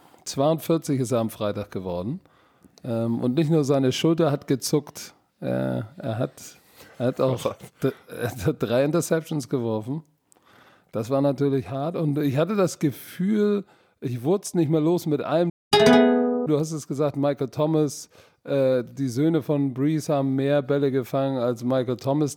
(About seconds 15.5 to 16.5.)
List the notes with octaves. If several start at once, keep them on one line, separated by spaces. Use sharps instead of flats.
G#4
A3
B3
G#4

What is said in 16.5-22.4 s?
Du hast es gesagt, Michael Thomas, äh, die Söhne von Breeze haben mehr Bälle gefangen als Michael Thomas.